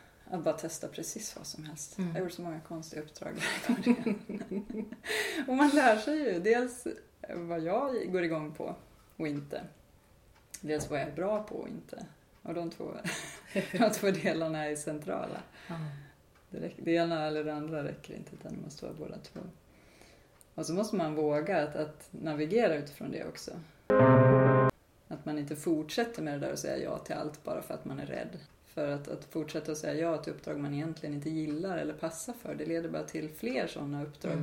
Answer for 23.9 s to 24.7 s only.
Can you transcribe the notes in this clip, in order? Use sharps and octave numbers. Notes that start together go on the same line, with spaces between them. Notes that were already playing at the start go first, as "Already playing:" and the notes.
Already playing: G#3 C4
C3
C3
G#3
C4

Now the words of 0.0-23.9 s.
Att bara testa precis vad som helst. Mm. Jag gjorde så många konstiga uppdrag i och man lär sig ju dels vad jag går igång på och inte. Dels vad jag är bra på och inte. Och de två, de två delarna är centrala. Ja. Det, räcker, det ena eller det andra räcker inte utan det måste vara båda två. Och så måste man våga att, att navigera utifrån det också.